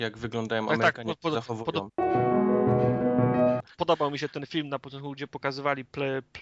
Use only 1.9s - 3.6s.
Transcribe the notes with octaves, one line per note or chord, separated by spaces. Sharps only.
F#4
B2
G#3
B3
B2
B2
B3
B2
D#5